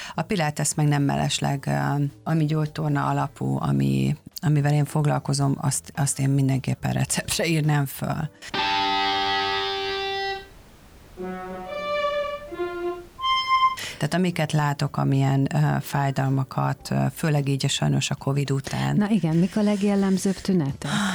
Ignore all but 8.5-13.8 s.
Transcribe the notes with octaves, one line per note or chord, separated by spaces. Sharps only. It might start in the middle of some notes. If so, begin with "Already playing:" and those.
G4 A5
F#3
D5
F4
C6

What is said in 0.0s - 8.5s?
A pilates meg nem mellesleg, ami gyógytorna alapú, ami, amivel én foglalkozom, azt, azt én mindenképpen receptre írnám föl.